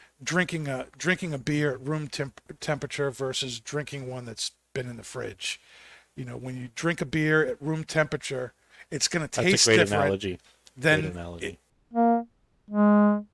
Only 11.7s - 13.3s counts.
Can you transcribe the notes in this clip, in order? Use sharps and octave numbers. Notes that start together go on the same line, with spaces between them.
A#3
G#3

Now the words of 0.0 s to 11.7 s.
drinking a drinking a beer at room temp- temperature versus drinking one that's been in the fridge. You know, when you drink a beer at room temperature, it's going to That's taste a great different analogy. than Great analogy.